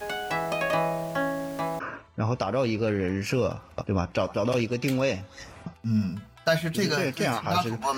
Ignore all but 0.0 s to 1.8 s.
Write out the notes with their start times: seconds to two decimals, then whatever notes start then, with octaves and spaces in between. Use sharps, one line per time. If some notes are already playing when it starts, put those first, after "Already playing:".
Already playing: G#3 G#5
0.09 F#5
0.30 E3 E5
0.52 D#5
0.61 C#5
0.70 E3 D#5
1.15 C#4
1.59 E3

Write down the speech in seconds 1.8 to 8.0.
然后打造一个人设，对吧？找找到一个定位，嗯，但是这个这这样还是